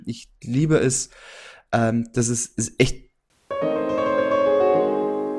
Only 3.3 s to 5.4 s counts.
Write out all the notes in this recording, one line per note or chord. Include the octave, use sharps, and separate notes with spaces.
C#5
D#3 A3 C4 D#5
C5
C5
C#5
C5
C#5
C#5
G#4
F#4
D#3 G#3 C4 G#4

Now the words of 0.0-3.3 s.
Ich liebe es. Ähm, das ist, ist echt